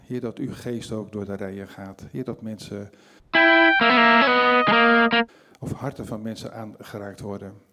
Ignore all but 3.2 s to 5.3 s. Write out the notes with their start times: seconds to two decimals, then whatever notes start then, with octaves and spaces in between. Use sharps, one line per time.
3.35 E4 G5
3.81 A#3 E5
3.90 B3
3.97 A#3
4.21 C#4
4.27 B3 D#5
4.68 G#3
4.73 A#3
5.13 A#3